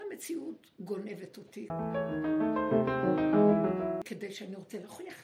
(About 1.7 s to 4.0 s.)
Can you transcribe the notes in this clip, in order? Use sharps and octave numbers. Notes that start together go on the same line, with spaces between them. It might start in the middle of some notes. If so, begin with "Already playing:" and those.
Already playing: E3
A3
C#5
D#3
D#4
A3
C5
C3 A3
C4
D#3 F#3
D#4
E3 G#3
E4
F#3
E4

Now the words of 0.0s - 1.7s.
המציאות גונבת אותי